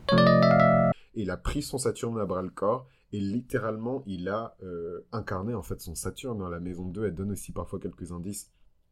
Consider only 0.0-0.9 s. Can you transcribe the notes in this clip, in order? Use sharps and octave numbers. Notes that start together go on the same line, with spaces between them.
C3 F3 A3 C#5
D5
D#5
E5
F5
E5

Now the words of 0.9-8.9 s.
Et il a pris son Saturne à bras le corps, et littéralement, il a euh, incarné en fait son Saturne. Dans la maison 2, elle donne aussi parfois quelques indices